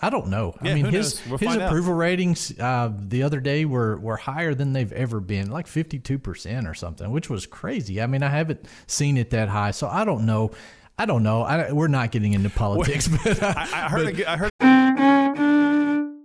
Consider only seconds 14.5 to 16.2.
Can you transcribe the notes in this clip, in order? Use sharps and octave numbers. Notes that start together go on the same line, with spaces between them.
C4
C#4
D4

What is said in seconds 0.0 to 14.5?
I don't know. Yeah, I mean, his? We'll his find out. approval ratings uh, the other day were were higher than they've ever been, like fifty two percent or something, which was crazy. I mean, I haven't seen it that high, so I don't know. I don't know. I, we're not getting into politics, but uh, I, I heard a good, I heard